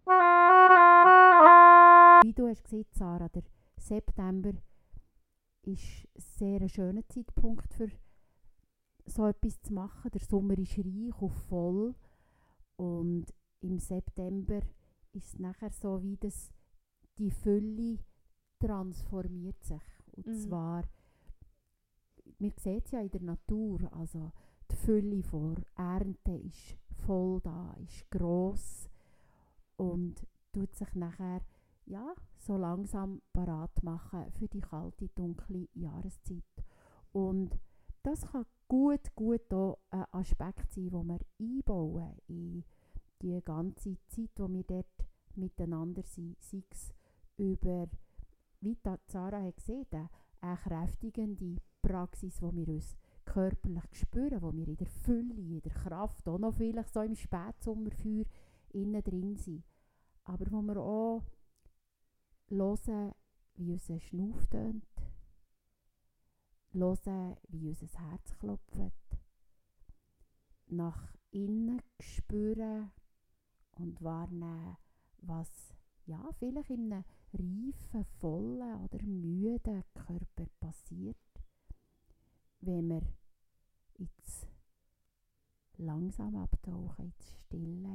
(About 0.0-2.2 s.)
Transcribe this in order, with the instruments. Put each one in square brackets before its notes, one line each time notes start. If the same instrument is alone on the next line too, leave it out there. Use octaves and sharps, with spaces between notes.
[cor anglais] F#4
F4
F#4
F#4
F4
F#4
F4
D#4
F4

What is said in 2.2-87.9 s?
wie du hast gesagt, Sarah, der September ist ein sehr schöner Zeitpunkt für so etwas zu machen. Der Sommer ist reich und voll und im September ist es nachher so, wie das, die Fülle transformiert sich. Und mhm. zwar, wir sehen es ja in der Natur, also die Fülle vor Ernte ist voll da, ist gross und tut sich nachher ja, so langsam parat machen für die kalte, dunkle Jahreszeit. Und das kann gut, gut auch ein Aspekt sein, den wir einbauen in die ganze Zeit, wo wir dort miteinander sind. Sei es über, wie Sarah hat gesehen, eine kräftigende Praxis, wo wir uns körperlich spüren, wo wir in der Fülle, in der Kraft, auch noch vielleicht so im Spätsommerfeuer innen drin sind. Aber wo wir auch hören, wie unser Schnuff tönt, hören, wie unser Herz klopft, nach innen spüren und wahrnehmen, was ja, vielleicht in einem reifen, vollen oder müden Körper passiert, wenn wir ins langsam abtauchen, ins Stille,